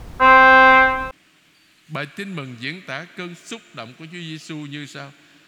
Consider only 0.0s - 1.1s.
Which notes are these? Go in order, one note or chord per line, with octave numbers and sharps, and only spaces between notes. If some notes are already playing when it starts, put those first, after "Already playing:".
C4